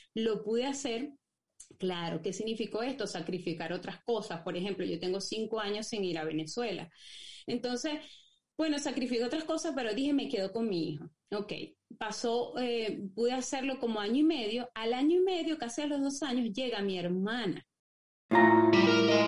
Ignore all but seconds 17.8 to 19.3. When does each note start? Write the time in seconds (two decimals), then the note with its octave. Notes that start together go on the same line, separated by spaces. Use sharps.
18.31 A2 F4 A#5
18.73 G3
18.87 A#4
19.08 G#3 D#5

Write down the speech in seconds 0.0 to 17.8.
lo pude hacer. Claro, ¿qué significó esto? Sacrificar otras cosas. Por ejemplo, yo tengo cinco años sin ir a Venezuela. Entonces, bueno, sacrifico otras cosas, pero dije, me quedo con mi hijo. Ok, pasó, eh, pude hacerlo como año y medio. Al año y medio, casi a los dos años, llega mi hermana.